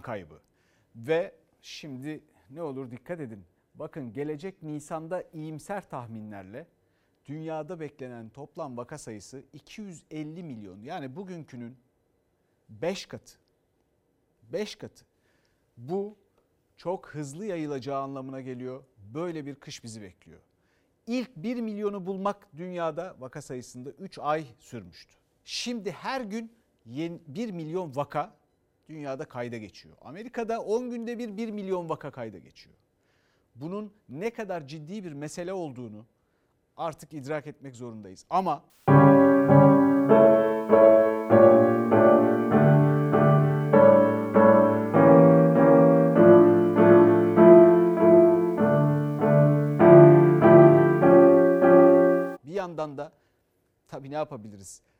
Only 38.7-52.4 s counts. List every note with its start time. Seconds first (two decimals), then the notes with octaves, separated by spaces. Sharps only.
38.88 C#3 G3 C#4 G4 C#5
39.48 C#3 G3 C#4 G4 C#5
40.09 A3 E4 A4 C#5
40.69 A3 E4 A4 C#5
41.30 A#2 A3 D4 G4 C#5
41.91 A#2 A3 D4 G4 C#5
42.51 D3 A3 D4 G4
43.12 D3 A3 D4 G4
43.72 A2 G3 D4 A4 C#5
44.34 A2 G3 D4 A4 C#5
44.94 E3 A#3 C#4 G4
45.55 E3 A#3 C#4 G4
46.15 A2 F3 A3 D4
46.76 A2 F3 A3 D4
47.36 F3 A3 E4
47.97 F3 A3 E4
48.57 D3 A3 D4
49.19 D3 A3 D4
49.79 D3 F3 A3 E4 G4
50.41 D3 F3 A3 E4 G4
51.01 F3 C#4 G4
51.61 F3 C#4 G4